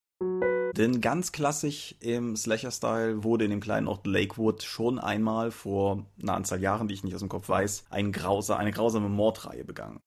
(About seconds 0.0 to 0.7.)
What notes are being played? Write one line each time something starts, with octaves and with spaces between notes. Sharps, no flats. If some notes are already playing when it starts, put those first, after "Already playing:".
F#3
B4